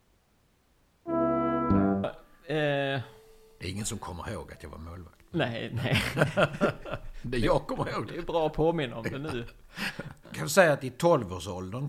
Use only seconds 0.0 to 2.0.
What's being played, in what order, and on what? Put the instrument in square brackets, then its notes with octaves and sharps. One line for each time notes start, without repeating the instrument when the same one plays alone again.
[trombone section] C#2 B3 E4
[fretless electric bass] G2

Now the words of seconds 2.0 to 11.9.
Eh, Det är ingen som kommer ihåg att jag var målvakt. nej, nej. Det jag kommer ihåg Det är bra att påminna om det nu. Jag kan säga att i 12-årsåldern